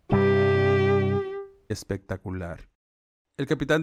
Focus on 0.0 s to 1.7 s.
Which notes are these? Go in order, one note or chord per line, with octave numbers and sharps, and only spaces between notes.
G2 C3 G3 G4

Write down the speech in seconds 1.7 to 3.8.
espectacular. El capitán